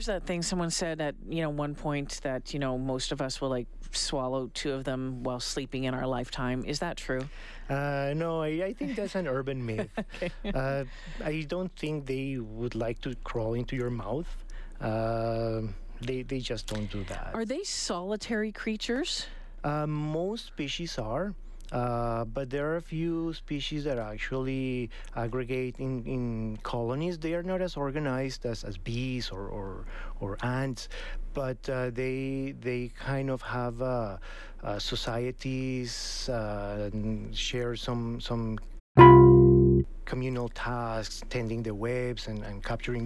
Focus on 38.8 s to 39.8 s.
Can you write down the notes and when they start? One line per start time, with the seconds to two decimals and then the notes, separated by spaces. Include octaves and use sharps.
38.97 C2 F4 B5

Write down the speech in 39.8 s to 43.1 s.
communal tasks, tending the webs and, and capturing